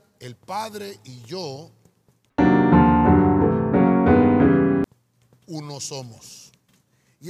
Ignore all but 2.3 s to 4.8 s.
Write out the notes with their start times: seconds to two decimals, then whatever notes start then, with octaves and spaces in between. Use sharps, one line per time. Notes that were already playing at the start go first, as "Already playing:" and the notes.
2.38 C3 D#3 F#3 A#3 D4
2.72 D#2 D3 F3
3.05 G2 D3 F#3
3.39 C3 E3 A3
3.73 C#3 F#3 A#3 C#4
4.06 G2 D#3 G#3 B3
4.40 C#3 E3 G3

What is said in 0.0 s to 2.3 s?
el Padre y yo